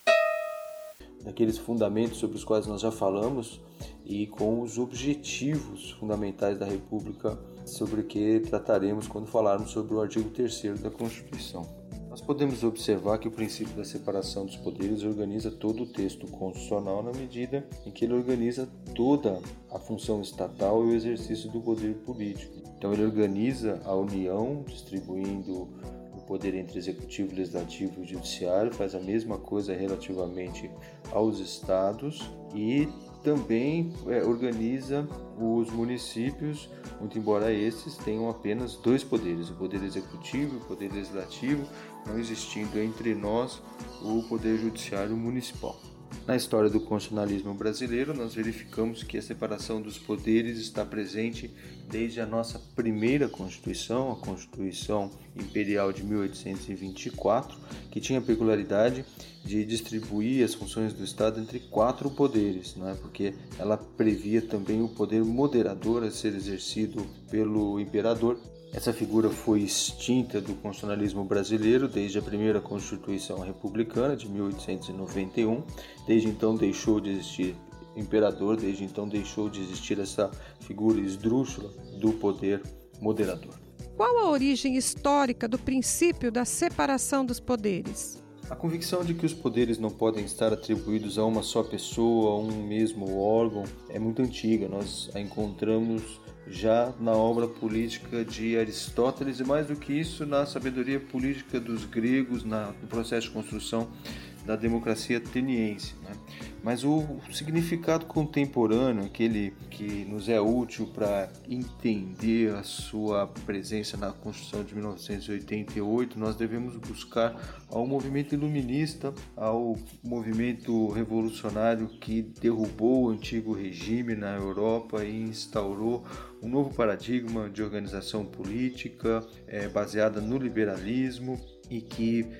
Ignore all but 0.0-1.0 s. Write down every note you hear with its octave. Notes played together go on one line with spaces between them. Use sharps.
D#5 E5 D#6